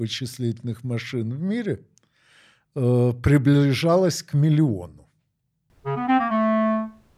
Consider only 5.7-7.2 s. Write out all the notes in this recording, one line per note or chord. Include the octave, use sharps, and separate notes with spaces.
C#3
B3
C4
A#3
A3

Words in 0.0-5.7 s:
вычислительных машин в мире э, приближалось к миллиону.